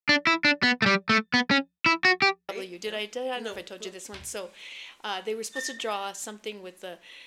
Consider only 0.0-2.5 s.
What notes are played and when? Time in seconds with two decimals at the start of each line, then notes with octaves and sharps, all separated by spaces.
0.09 D4
0.27 E4
0.45 D4
0.63 B3
0.82 A3
0.86 G3
1.09 A3
1.34 B3
1.51 C#4
1.86 E4
2.05 F#4
2.22 G4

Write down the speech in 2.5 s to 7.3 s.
W. Did I? Did, I don't know if I told you this one. So uh, they were supposed to draw something with the